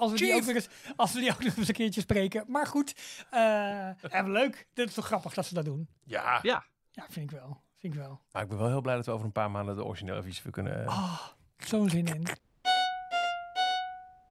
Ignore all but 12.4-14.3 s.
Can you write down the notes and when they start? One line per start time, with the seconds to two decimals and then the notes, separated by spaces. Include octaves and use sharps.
12.66 F#5
13.12 F5
13.56 F#5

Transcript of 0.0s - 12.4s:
Als we, die ook, weer eens, als we die ook nog eens een keertje spreken. Maar goed, eh en leuk. Dit is toch grappig dat ze dat doen. Ja, Ja, Ja, vind ik wel. Vind ik wel. maar ik ben wel heel blij dat we over een paar maanden de originele visie weer kunnen... Ah, zo'n zin in.